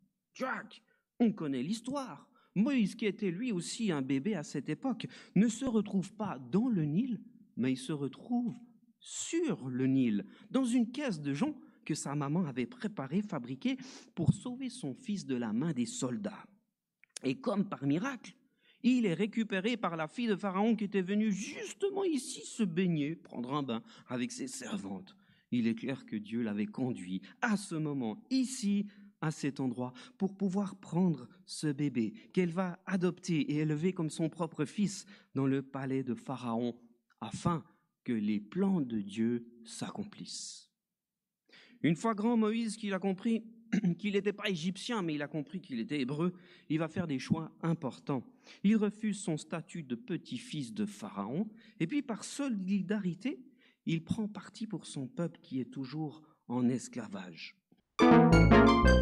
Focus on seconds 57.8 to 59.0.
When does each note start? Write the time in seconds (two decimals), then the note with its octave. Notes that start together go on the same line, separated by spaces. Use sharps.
57.99 B3 E4 A4 D6
58.11 E3 A#3 B3
58.32 A#1 A2 E3 F6 C#7
58.51 A3 A#3 C#4 F4 G#4 A#4
58.67 C6 D6
58.83 B1 C5 G6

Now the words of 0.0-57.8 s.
Jack, on connaît l'histoire. Moïse, qui était lui aussi un bébé à cette époque, ne se retrouve pas dans le Nil, mais il se retrouve sur le Nil, dans une caisse de joncs que sa maman avait préparée, fabriquée pour sauver son fils de la main des soldats. Et comme par miracle, il est récupéré par la fille de Pharaon qui était venue justement ici se baigner, prendre un bain avec ses servantes. Il est clair que Dieu l'avait conduit à ce moment, ici, à cet endroit, pour pouvoir prendre ce bébé qu'elle va adopter et élever comme son propre fils dans le palais de Pharaon, afin que les plans de Dieu s'accomplissent. Une fois grand Moïse qu'il a compris qu'il n'était pas égyptien, mais il a compris qu'il était hébreu, il va faire des choix importants. Il refuse son statut de petit-fils de Pharaon, et puis par solidarité, il prend parti pour son peuple qui est toujours en esclavage.